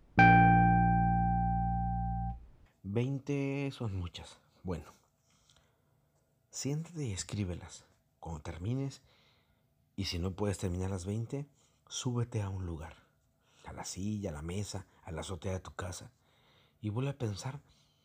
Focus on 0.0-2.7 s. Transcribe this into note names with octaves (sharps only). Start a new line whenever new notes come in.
A#1 G5